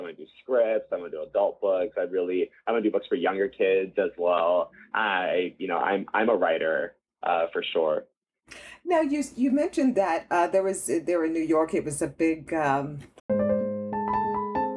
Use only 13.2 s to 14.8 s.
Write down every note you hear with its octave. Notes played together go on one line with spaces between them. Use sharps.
G#2 C5
D5
C5
G#2
G#3 A5
B5
A5
G#3
B5
C4 A5